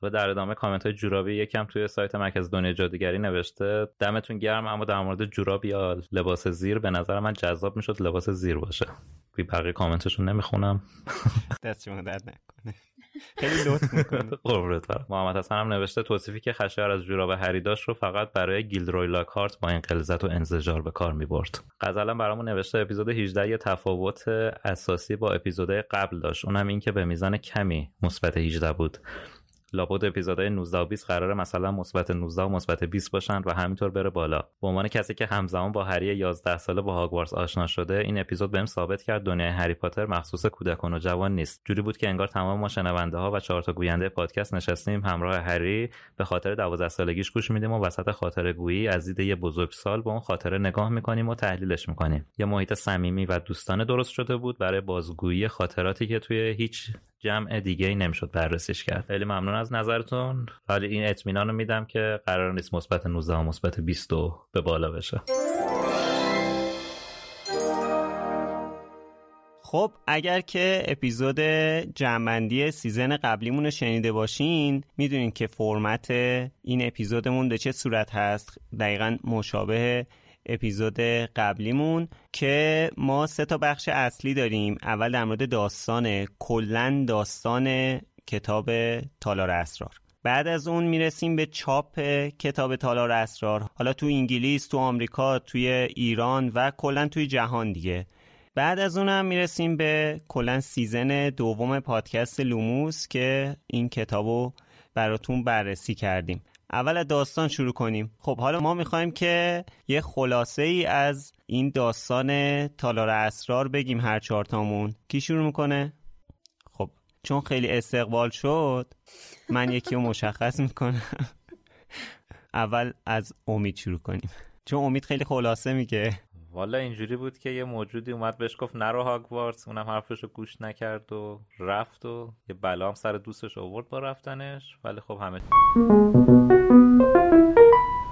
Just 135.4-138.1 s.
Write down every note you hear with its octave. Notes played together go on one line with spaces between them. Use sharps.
C#6
A#3
G#3
B2
B2
F#4
B3
C5
F4
E4
A#4
B5